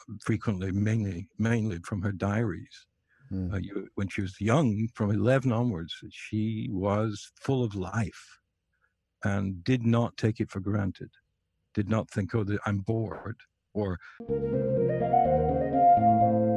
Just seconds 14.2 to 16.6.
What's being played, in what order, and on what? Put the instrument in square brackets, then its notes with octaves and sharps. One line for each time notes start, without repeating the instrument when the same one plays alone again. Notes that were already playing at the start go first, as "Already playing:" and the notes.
Already playing: [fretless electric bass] A#3
[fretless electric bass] C#2 [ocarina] A#4
[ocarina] A#4
[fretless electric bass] C3 [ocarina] C5
[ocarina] C5
[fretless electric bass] F3 [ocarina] A#4
[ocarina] D#5
[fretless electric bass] A#3 [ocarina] F5
[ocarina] F#5
[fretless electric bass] D#2 [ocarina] C5
[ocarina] A#4
[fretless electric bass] C#3 [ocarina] C5
[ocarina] D#5
[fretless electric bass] C4 [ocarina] F5
[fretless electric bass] A2 [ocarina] F5
[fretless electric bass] A2 [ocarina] C5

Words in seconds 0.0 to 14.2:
frequently, mainly, mainly from her diaries. Mm. Uh, you, when she was young, from 11 onwards, she was full of life and did not take it for granted. Did not think, oh, I'm bored or